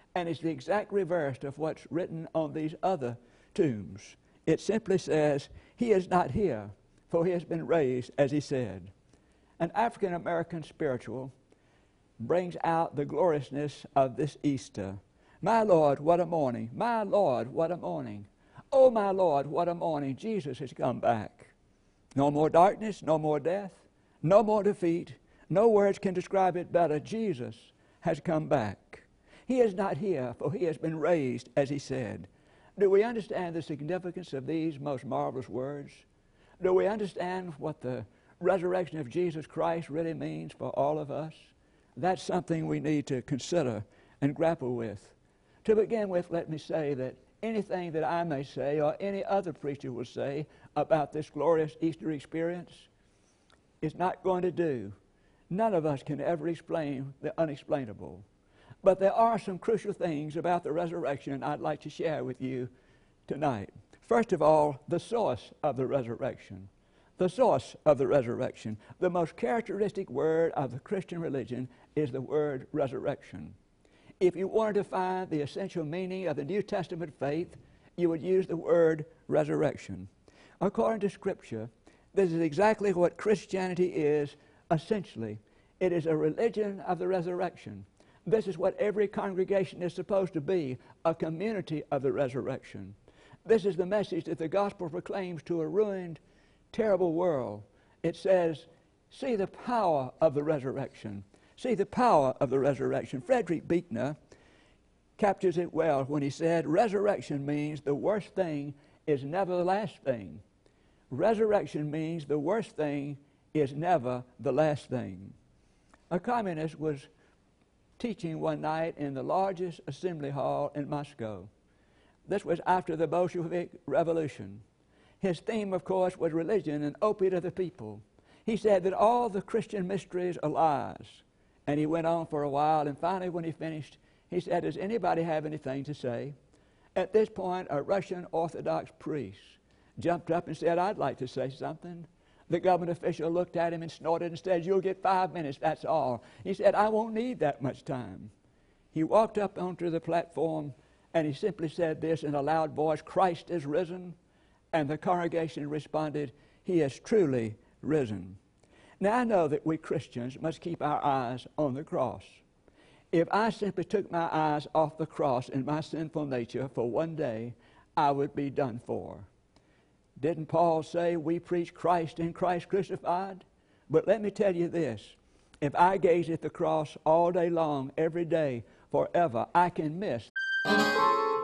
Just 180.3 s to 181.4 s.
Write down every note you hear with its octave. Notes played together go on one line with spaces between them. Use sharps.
G6
D2 G3 G#3
C#4 G#4 D#6
A4 C5 C#5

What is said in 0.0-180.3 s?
and it's the exact reverse of what's written on these other tombs. It simply says, He is not here, for he has been raised, as he said. An African American spiritual brings out the gloriousness of this Easter. My Lord, what a morning! My Lord, what a morning! Oh, my Lord, what a morning! Jesus has come back. No more darkness, no more death, no more defeat. No words can describe it better. Jesus has come back. He is not here, for he has been raised, as he said. Do we understand the significance of these most marvelous words? Do we understand what the resurrection of Jesus Christ really means for all of us? That's something we need to consider and grapple with. To begin with, let me say that anything that I may say or any other preacher will say about this glorious Easter experience is not going to do. None of us can ever explain the unexplainable. But there are some crucial things about the resurrection I'd like to share with you tonight. First of all, the source of the resurrection. The source of the resurrection. The most characteristic word of the Christian religion is the word resurrection. If you wanted to find the essential meaning of the New Testament faith, you would use the word resurrection. According to Scripture, this is exactly what Christianity is essentially. It is a religion of the resurrection. This is what every congregation is supposed to be a community of the resurrection. This is the message that the gospel proclaims to a ruined, terrible world. It says, See the power of the resurrection. See the power of the resurrection. Frederick Buechner captures it well when he said, Resurrection means the worst thing is never the last thing. Resurrection means the worst thing is never the last thing. A communist was teaching one night in the largest assembly hall in Moscow. This was after the Bolshevik Revolution. His theme, of course, was religion and opiate of the people. He said that all the Christian mysteries are lies. And he went on for a while, and finally, when he finished, he said, Does anybody have anything to say? At this point, a Russian Orthodox priest jumped up and said, I'd like to say something. The government official looked at him and snorted and said, You'll get five minutes, that's all. He said, I won't need that much time. He walked up onto the platform and he simply said this in a loud voice Christ is risen. And the congregation responded, He is truly risen. Now I know that we Christians must keep our eyes on the cross. If I simply took my eyes off the cross in my sinful nature for one day, I would be done for. Didn't Paul say we preach Christ in Christ crucified? But let me tell you this if I gaze at the cross all day long, every day, forever, I can miss